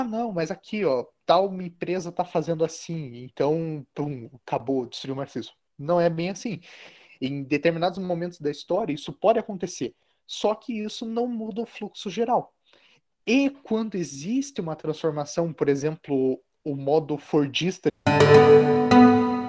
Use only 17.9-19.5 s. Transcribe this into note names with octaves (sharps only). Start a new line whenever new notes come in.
D3
D3
B3
B3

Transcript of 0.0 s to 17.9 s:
não, mas aqui, ó, tal empresa está fazendo assim, então, pum, acabou, destruiu o marxismo. Não é bem assim. Em determinados momentos da história, isso pode acontecer. Só que isso não muda o fluxo geral. E quando existe uma transformação, por exemplo, o modo fordista